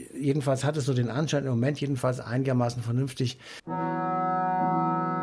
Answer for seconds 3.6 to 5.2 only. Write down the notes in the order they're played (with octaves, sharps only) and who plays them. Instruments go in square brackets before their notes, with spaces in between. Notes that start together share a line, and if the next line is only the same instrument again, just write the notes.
[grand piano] E3 B3 F#4 C#5 [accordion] F#3
[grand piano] E3 B3 F#4 C#5